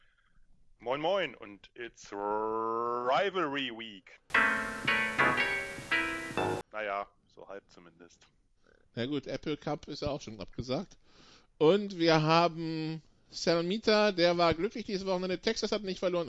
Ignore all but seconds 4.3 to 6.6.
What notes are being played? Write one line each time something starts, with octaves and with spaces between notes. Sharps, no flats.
A3 A#3 C4 C#4 B4 E5
A3 A#4 B4 C#5 D5
B1 C#3 A3 B3 E4 F4
G4 A#4 C#5
C4 E4 A#4 B4
G#1 F#2 A5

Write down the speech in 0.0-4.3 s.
Moin Moin und it's Rivalry Week.